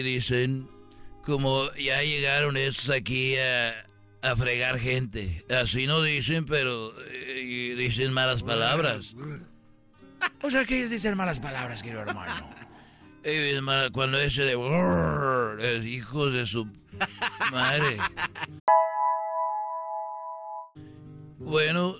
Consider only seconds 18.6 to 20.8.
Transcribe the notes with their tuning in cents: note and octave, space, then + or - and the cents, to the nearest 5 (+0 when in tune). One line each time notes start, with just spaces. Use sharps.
E5 -20 G#5 +35 B5 +0